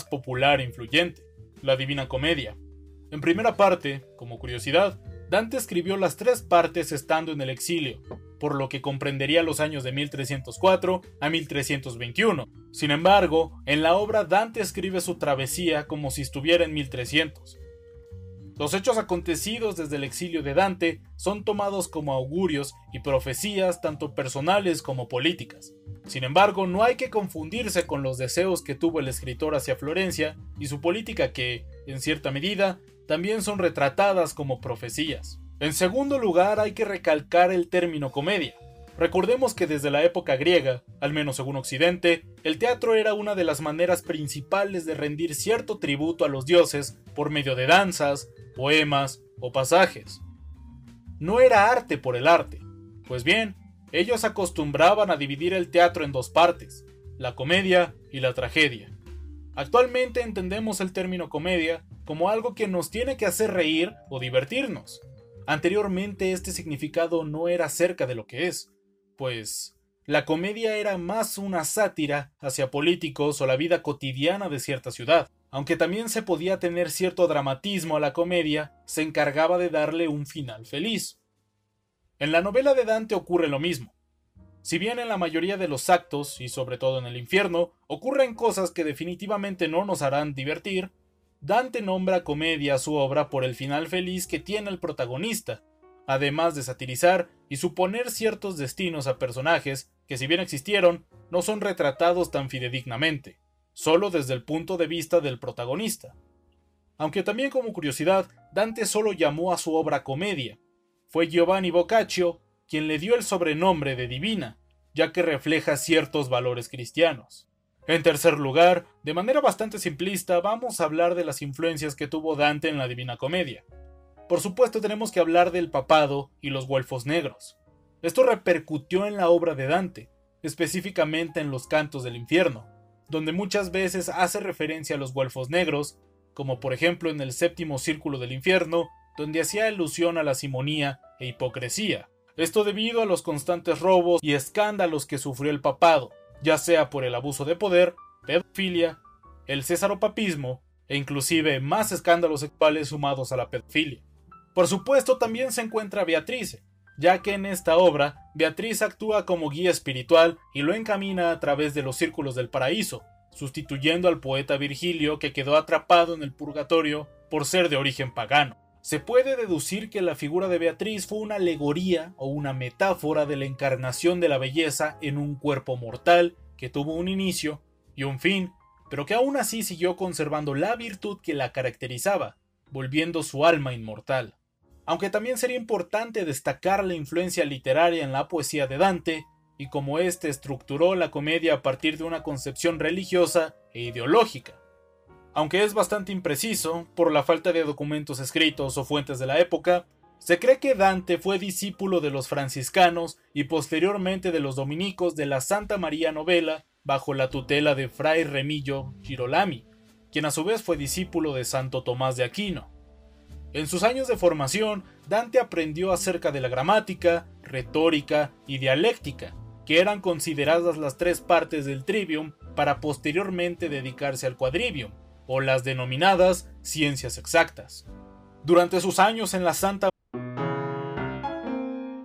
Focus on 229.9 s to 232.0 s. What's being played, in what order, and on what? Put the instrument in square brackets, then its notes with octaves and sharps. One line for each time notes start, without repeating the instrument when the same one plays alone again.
[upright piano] B2
[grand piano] C#3 E3 C#4
[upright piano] C2 G3 F6
[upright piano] C#4 E4 [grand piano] G#5
[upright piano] A#3 C4